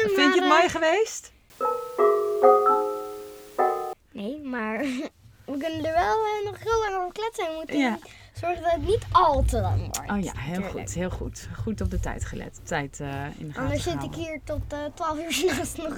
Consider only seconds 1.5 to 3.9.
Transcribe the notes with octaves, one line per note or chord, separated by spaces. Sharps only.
A#4 B4 A5
F#4 G#4 A#4 E5 D6
G#4 C5 F#5 D#6
D#4 E6
F#4 A4 A#4 D#5 F#5 G5